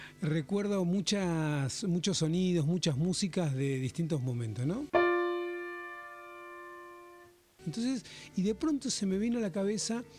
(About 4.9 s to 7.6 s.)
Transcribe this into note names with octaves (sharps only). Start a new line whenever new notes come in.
F4 D5